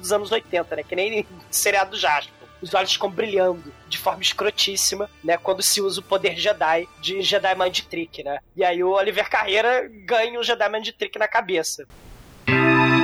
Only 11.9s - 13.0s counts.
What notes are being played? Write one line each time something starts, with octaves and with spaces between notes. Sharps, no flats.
C3 G3 E4 A5 D#6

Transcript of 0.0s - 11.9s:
dos anos 80, né? Que nem seriado do Jasper os olhos ficam brilhando de forma escrotíssima, né? Quando se usa o poder Jedi de Jedi Mind Trick, né? E aí o Oliver Carreira ganha um Jedi Mind Trick na cabeça.